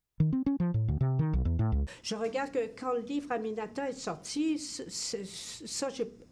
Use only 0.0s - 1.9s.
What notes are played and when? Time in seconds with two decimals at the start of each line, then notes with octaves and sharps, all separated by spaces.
0.20 D#3
0.33 C4
0.46 C#4
0.60 F3
0.74 A2
0.88 D2
1.01 C3
1.19 D#3
1.33 B1
1.45 E2
1.59 A2
1.72 C#2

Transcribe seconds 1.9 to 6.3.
je regarde que quand le livre Aminata est sorti, c- c- ça, j'ai